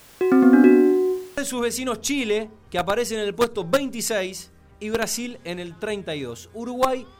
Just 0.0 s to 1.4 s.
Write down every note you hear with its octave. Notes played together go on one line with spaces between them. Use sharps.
F#4
C4
B3
D4
F#4